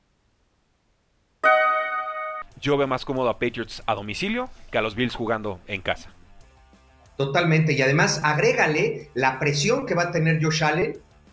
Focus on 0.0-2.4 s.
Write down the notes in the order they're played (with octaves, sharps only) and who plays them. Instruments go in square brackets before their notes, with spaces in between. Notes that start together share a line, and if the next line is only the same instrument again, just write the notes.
[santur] D#5 F#5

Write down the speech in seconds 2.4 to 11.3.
yo veo más cómodo a Patriots a domicilio que a los Bills jugando en casa. Totalmente. Y además, agrégale la presión que va a tener Josh Allen